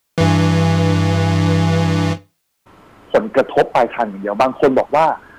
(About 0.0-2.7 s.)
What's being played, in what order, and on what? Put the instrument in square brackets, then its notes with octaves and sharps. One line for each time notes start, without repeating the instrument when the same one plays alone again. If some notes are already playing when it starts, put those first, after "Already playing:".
[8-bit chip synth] G2 E3